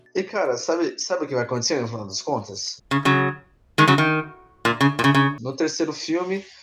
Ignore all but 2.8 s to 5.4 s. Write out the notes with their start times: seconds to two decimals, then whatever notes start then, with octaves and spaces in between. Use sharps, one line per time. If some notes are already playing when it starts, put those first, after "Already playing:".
2.91 C#3
3.05 C#3 F#3
3.78 D#3 G#3
3.88 C#3 F#3
3.98 D#3
4.65 A#2
4.81 C#3
4.99 A#2
5.04 C#3
5.15 C#3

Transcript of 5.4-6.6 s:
No terceiro filme,